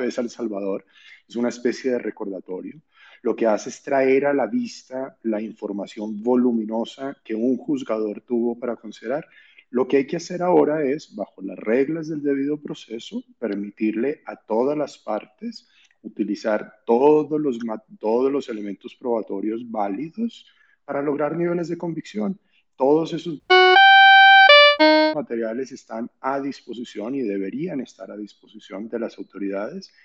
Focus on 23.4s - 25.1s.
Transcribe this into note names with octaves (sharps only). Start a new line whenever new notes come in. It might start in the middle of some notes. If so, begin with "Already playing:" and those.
F#4
G5
D5
D#4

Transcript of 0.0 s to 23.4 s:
vez al Salvador. Es una especie de recordatorio. Lo que hace es traer a la vista la información voluminosa que un juzgador tuvo para considerar lo que hay que hacer ahora es, bajo las reglas del debido proceso, permitirle a todas las partes utilizar todos los, todos los elementos probatorios válidos para lograr niveles de convicción. Todos esos